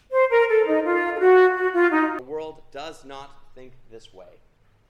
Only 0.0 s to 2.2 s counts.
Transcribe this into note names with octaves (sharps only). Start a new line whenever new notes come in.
C5
A#4
A4
D#4
F4
A4
F#4
F#4
F4
D#4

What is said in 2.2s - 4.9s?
world does not think this way.